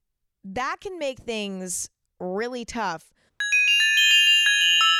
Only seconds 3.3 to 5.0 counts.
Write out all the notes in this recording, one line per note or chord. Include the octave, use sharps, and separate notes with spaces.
G#6
D#7
F7
A6
G7
F7
F7
G#6
F#7
E6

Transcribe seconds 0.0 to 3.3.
that can make things really tough